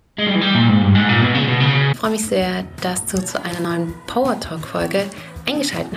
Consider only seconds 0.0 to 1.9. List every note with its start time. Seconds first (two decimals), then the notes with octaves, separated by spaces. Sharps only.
0.19 G#3
0.28 G3
0.35 E3
0.41 G3
0.55 A#2
0.69 G#2
0.81 G2
0.95 G#2
1.09 A#2
1.22 B2
1.35 C#3
1.48 B2
1.61 C#3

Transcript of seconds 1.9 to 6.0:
freue mich sehr, dass du zu einer neuen Power Talk Folge eingeschaltet